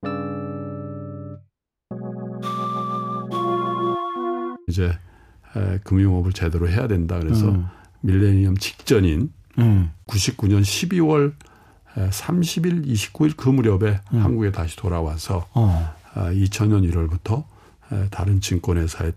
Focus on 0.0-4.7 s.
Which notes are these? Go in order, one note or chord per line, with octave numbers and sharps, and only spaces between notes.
G2 C#3 D5 E6
B2 F#3 G#3
D6
F4 C#6
B3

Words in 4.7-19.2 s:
이제 에, 금융업을 제대로 해야 된다. 그래서 음. 밀레니엄 직전인 음. 99년 12월 30일, 29일 그 무렵에 음. 한국에 다시 돌아와서 어. 2000년 아, 1월부터 다른 증권회사의